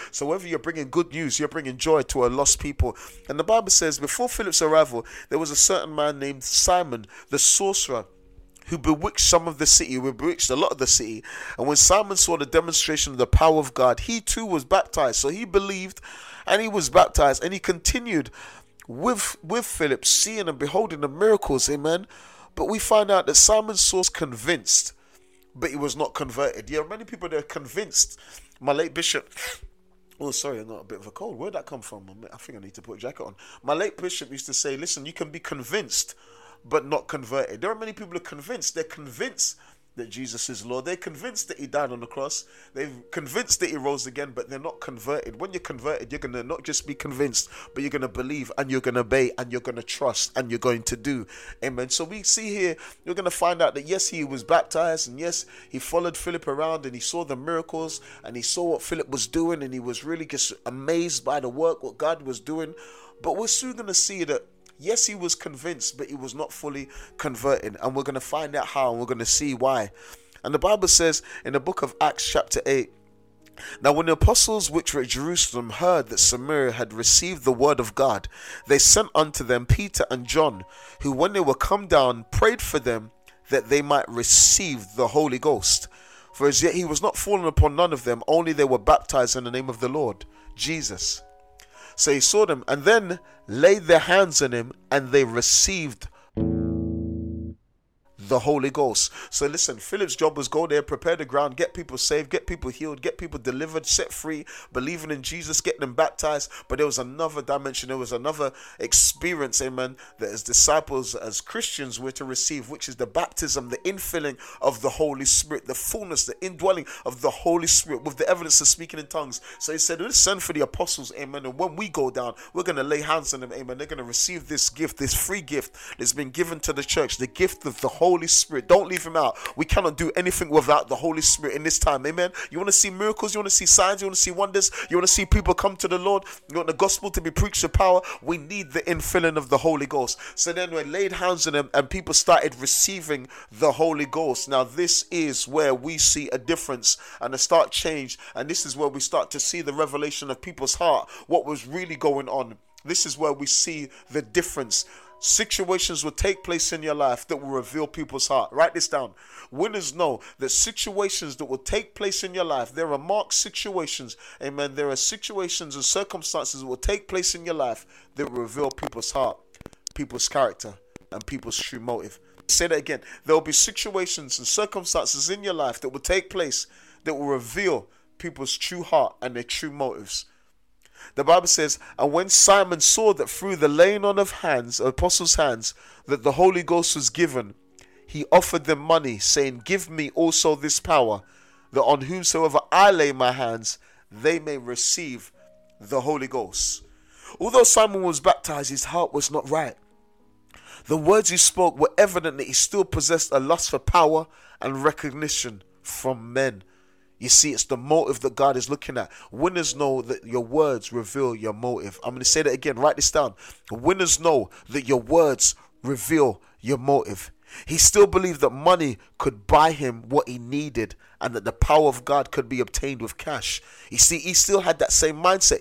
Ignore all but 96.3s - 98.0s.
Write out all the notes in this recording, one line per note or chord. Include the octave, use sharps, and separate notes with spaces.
E2 A2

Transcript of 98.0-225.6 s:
the Holy Ghost. So listen, Philip's job was go there, prepare the ground, get people saved, get people healed, get people delivered, set free, believing in Jesus, get them baptized. But there was another dimension, there was another experience, amen, that as disciples, as Christians, were to receive, which is the baptism, the infilling of the Holy Spirit, the fullness, the indwelling of the Holy Spirit with the evidence of speaking in tongues. So he said, Let's send for the apostles, amen. And when we go down, we're going to lay hands on them, amen. They're going to receive this gift, this free gift that's been given to the church, the gift of the Holy Holy Spirit. Don't leave him out. We cannot do anything without the Holy Spirit in this time. Amen. You want to see miracles? You want to see signs? You want to see wonders? You want to see people come to the Lord? You want the gospel to be preached with power? We need the infilling of the Holy Ghost. So then we laid hands on them and people started receiving the Holy Ghost. Now, this is where we see a difference and a start change. And this is where we start to see the revelation of people's heart, what was really going on. This is where we see the difference situations will take place in your life that will reveal people's heart. Write this down. Winners know that situations that will take place in your life, there are marked situations, amen. There are situations and circumstances that will take place in your life that will reveal people's heart, people's character, and people's true motive. Say that again. There will be situations and circumstances in your life that will take place that will reveal people's true heart and their true motives. The Bible says, and when Simon saw that through the laying on of hands, apostles' hands, that the Holy Ghost was given, he offered them money, saying, Give me also this power, that on whomsoever I lay my hands, they may receive the Holy Ghost. Although Simon was baptized, his heart was not right. The words he spoke were evident that he still possessed a lust for power and recognition from men. You see, it's the motive that God is looking at. Winners know that your words reveal your motive. I'm going to say that again. Write this down. Winners know that your words reveal your motive. He still believed that money could buy him what he needed and that the power of God could be obtained with cash. You see, he still had that same mindset.